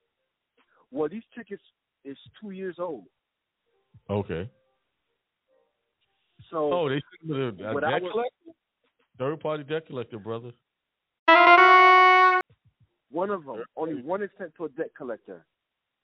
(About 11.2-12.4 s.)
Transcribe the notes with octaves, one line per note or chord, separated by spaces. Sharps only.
E4
F4
F4
F#4